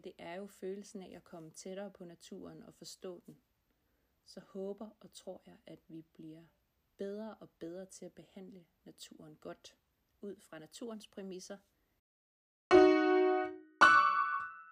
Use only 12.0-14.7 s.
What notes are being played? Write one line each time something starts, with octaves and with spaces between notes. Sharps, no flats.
D#4 F#4
C#6 D6 E6 F#6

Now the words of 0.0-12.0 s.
Det er jo følelsen af at komme tættere på naturen og forstå den. Så håber og tror jeg, at vi bliver bedre og bedre til at behandle naturen godt ud fra naturens præmisser,